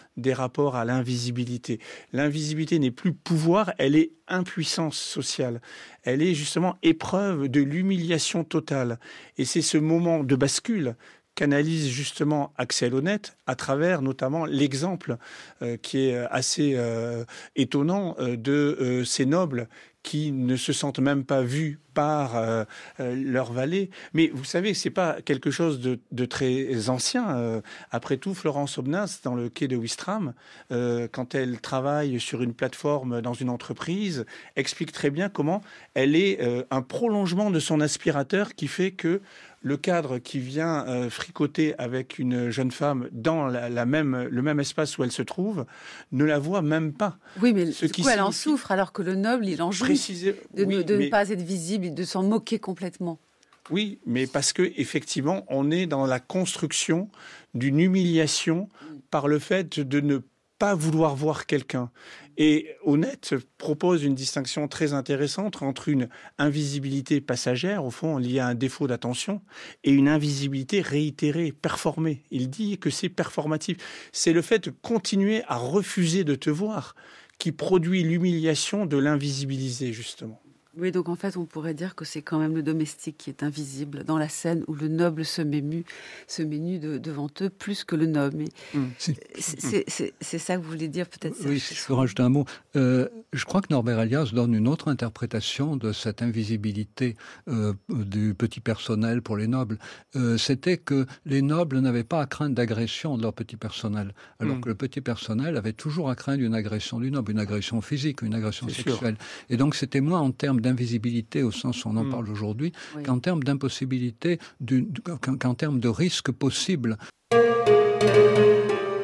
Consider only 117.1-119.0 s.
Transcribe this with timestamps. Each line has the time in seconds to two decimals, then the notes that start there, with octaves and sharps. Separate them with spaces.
117.32 A#3
117.66 G#3
118.01 G#3
118.07 G3
118.14 G#3
118.36 G#3
118.69 G3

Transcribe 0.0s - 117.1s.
des rapports à l'invisibilité. L'invisibilité n'est plus pouvoir, elle est impuissance sociale. Elle est justement épreuve de l'humiliation totale. Et c'est ce moment de bascule qu'analyse justement Axel Honnête à travers notamment l'exemple euh, qui est assez euh, étonnant euh, de ces nobles qui ne se sentent même pas vus par euh, euh, leur vallée. Mais vous savez, c'est pas quelque chose de, de très ancien. Euh, après tout, Florence Aubenas, dans le quai de Wistram, quand elle travaille sur une plateforme dans une entreprise, explique très bien comment elle est un prolongement de son aspirateur qui fait que le cadre qui vient euh, fricoter avec une jeune femme dans la, même, le même espace où elle se trouve ne la voit même pas. Oui, mais Ce du coup, elle en souffre alors que le noble, il en joue de, ne pas être visible de s'en moquer complètement. Oui, mais parce que effectivement, on est dans la construction d'une humiliation par le fait de ne pas vouloir voir quelqu'un. Et Honnête propose une distinction très intéressante entre une invisibilité passagère, au fond liée à un défaut d'attention, et une invisibilité réitérée, performée. Il dit que c'est performatif. C'est le fait de continuer à refuser de te voir qui produit l'humiliation de l'invisibiliser, justement. Oui, donc en fait, on pourrait dire que c'est quand même le domestique qui est invisible dans la scène où le noble se met nu, se met nu devant eux plus que le noble. Hum. C'est ça que vous voulez dire peut-être Oui, je peux rajouter un mot. Euh, je crois que Norbert Elias donne une autre interprétation de cette invisibilité euh, du petit personnel pour les nobles. Euh, C'était que les nobles n'avaient pas à craindre d'agression de leur petit personnel, alors hum. que le petit personnel avait toujours à craindre une agression du noble, une agression physique, une agression sexuelle. Et donc c'était moins en termes d'invisibilité au sens où on en mm. parle aujourd'hui, qu'en termes d'impossibilité, qu'en termes de risque possible.